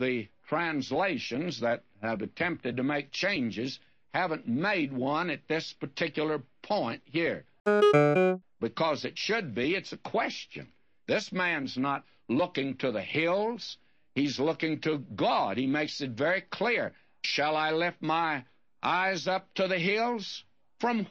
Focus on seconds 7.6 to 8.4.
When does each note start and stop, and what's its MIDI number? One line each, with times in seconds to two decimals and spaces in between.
7.66 7.81 56
7.81 7.91 68
7.93 8.12 50
8.15 8.31 54